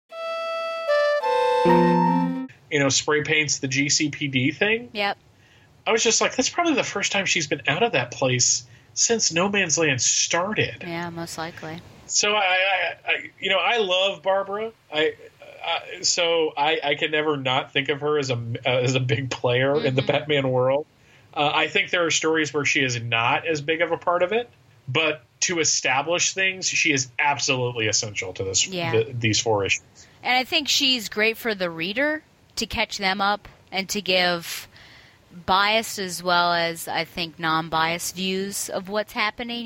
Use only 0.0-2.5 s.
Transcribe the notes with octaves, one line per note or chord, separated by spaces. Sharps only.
E5
D5
B4 C5 A5
F3 B3 A#5
C4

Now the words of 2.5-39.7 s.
you know, spray paints the GCPD thing, Yep. I was just like, that's probably the first time she's been out of that place since No Man's Land started. Yeah, most likely. So I, I, I you know, I love Barbara. I, I so I, I can never not think of her as a as a big player in the Batman world. Uh, I think there are stories where she is not as big of a part of it, but to establish things, she is absolutely essential to this Yeah. th- these four issues. And I think she's great for the reader to catch them up and to give biased as well as I think non-biased views of what's happening.